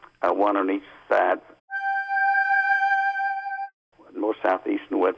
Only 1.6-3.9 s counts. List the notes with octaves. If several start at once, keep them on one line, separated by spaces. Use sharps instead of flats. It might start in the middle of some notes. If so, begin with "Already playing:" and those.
G5 G6